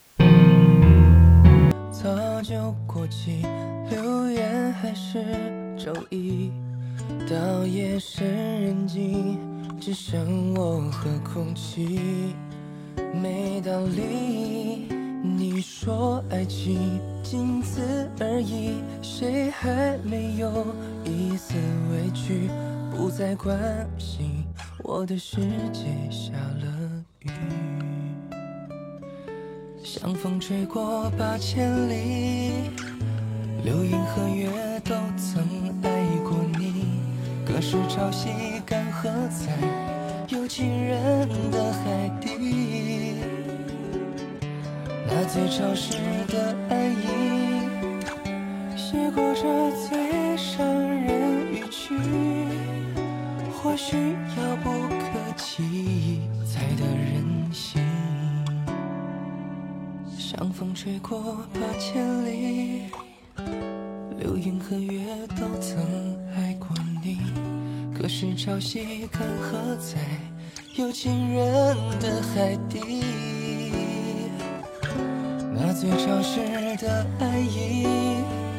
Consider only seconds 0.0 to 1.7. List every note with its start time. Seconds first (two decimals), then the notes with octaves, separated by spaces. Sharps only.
0.19 C2 B2 D#3 F3
0.81 E2 B2
1.44 D2 C#3 E3 F#3